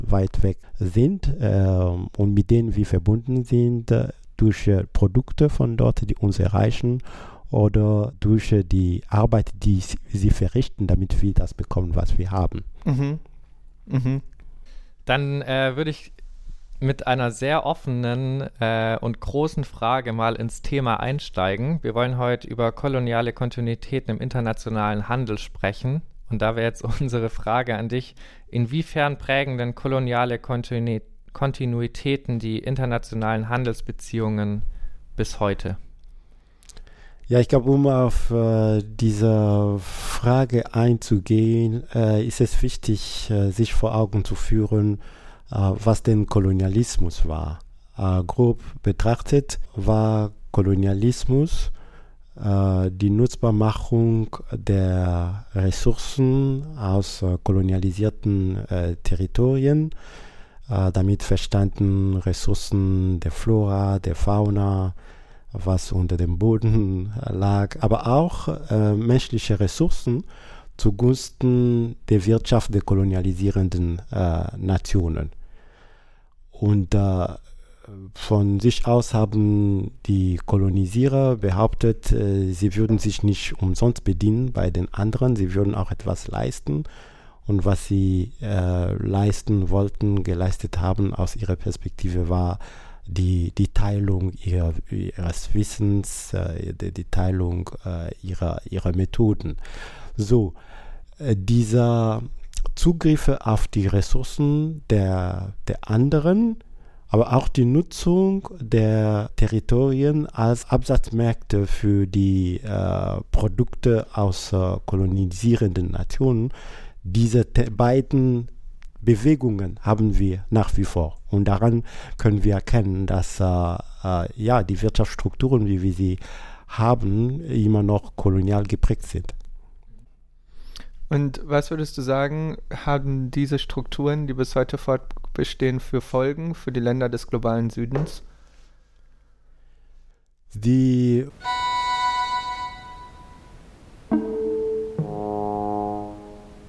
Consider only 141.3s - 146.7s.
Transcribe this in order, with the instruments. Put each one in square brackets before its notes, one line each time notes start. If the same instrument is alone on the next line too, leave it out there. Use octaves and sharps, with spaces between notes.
[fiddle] F#5 B5
[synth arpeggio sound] A3 D#4 [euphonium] A4
[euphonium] G#2 [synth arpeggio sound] D#3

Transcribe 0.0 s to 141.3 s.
weit weg sind äh, und mit denen wir verbunden sind äh, durch äh, Produkte von dort, die uns erreichen oder durch äh, die Arbeit, die sie verrichten, damit wir das bekommen, was wir haben. Mhm. Mhm. Dann äh, würde ich mit einer sehr offenen äh, und großen Frage mal ins Thema einsteigen. Wir wollen heute über koloniale Kontinuitäten im internationalen Handel sprechen Und da wäre jetzt unsere Frage an dich, inwiefern prägen denn koloniale Kontinuitäten die internationalen Handelsbeziehungen bis heute? Ja, ich glaube, um auf äh, diese Frage einzugehen, äh, ist es wichtig, äh, sich vor Augen zu führen, äh, was denn Kolonialismus war. Äh, grob betrachtet war Kolonialismus äh, die Nutzbarmachung der Ressourcen aus kolonialisierten Territorien, damit verstanden Ressourcen der Flora, der Fauna, was unter dem Boden lag, aber auch äh, menschliche Ressourcen zugunsten der Wirtschaft der kolonialisierenden äh, Nationen. Und äh, von sich aus haben die Kolonisierer behauptet, äh, sie würden sich nicht umsonst bedienen bei den anderen, sie würden auch etwas leisten. Und was sie äh, leisten wollten, geleistet haben aus ihrer Perspektive war die, die Teilung ihrer, ihres Wissens, äh, die, die, Teilung äh, ihrer, ihrer Methoden. So, äh, dieser Zugriffe auf die Ressourcen der, der anderen, aber auch die Nutzung der Territorien als Absatzmärkte für die äh, Produkte aus kolonisierenden Nationen, diese beiden Bewegungen haben wir nach wie vor. Und daran können wir erkennen, dass äh, äh, ja, die Wirtschaftsstrukturen, wie wir sie haben, immer noch kolonial geprägt sind. Und was würdest du sagen, haben diese Strukturen, die bis heute fortbestehen, für Folgen für die Länder des globalen Südens? Die